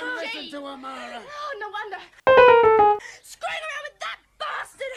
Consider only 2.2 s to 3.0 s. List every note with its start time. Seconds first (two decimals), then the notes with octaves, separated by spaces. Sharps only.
2.27 C5
2.37 B4
2.48 A#4
2.63 A4
2.79 G#4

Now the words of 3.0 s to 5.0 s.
Screwing around with that bastard.